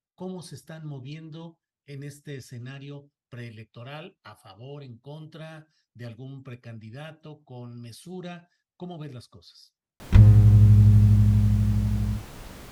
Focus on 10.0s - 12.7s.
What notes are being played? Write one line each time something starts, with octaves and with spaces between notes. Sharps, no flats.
A#1 G#2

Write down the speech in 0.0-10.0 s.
cómo se están moviendo en este escenario preelectoral, a favor, en contra de algún precandidato, con mesura. ¿Cómo ves las cosas?